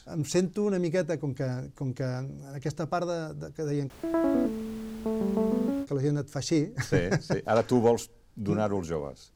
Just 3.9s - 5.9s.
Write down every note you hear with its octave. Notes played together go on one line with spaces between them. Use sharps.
E4
E4
C#4
B3
A3
A3
G3
A3
B3
C#4